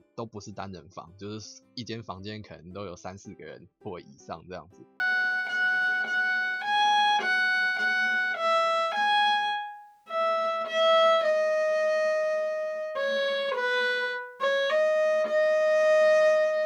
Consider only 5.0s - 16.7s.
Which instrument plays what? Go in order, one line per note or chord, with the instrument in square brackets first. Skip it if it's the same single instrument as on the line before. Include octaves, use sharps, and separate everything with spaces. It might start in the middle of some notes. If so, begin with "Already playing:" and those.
Already playing: [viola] F#5
F#5
F#5
G#5
F#5
F#5
E5
G#5
E5
E5
D#5
C#5
B4
C#5
D#5
D#5